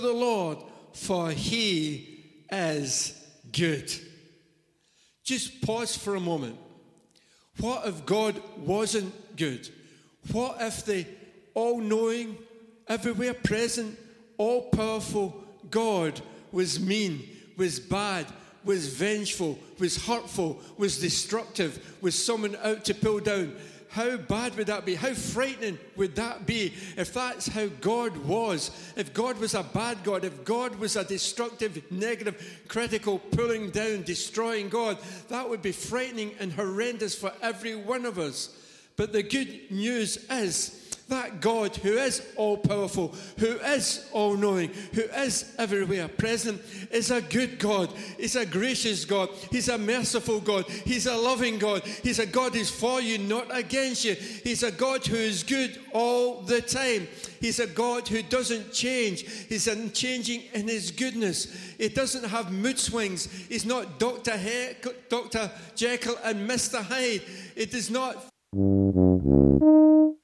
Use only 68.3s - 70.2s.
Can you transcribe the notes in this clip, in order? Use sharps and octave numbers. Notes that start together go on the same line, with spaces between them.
G2
F#2
C#2
D#4